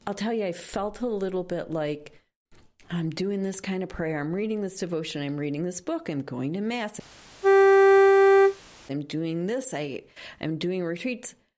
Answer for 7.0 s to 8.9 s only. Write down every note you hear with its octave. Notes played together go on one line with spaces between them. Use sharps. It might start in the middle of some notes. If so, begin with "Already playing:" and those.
G4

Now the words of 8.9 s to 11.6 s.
I'm doing this. I, I'm doing retreats.